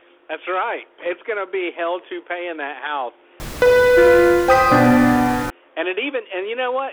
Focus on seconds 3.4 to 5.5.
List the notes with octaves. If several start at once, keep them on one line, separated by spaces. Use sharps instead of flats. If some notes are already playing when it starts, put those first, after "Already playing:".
B4
F4
C5 G5 D#6 B6
B2 D4